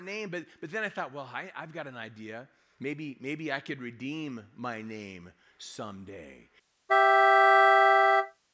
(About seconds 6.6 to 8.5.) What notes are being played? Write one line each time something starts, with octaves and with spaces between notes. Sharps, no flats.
G4 E5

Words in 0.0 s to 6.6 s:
name, but, but then I thought, well, I, I've got an idea. Maybe, maybe I could redeem my name someday.